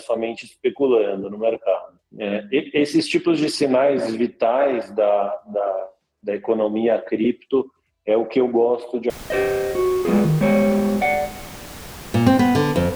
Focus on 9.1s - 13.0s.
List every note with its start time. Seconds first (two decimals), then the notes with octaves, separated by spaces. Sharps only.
9.30 G4 C5 D#5
9.75 F#4
10.05 G3 G#3 B3 F4 G#4
10.24 D#3
10.40 G3 G#3 B3 G4 C5 C#5
11.01 D5 F#5
12.14 A#2
12.26 C4
12.39 B3
12.55 D3
12.76 F2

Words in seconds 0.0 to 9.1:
somente especulando no mercado. É, esses tipos de sinais vitais da, da, da, economia cripto é o que eu gosto de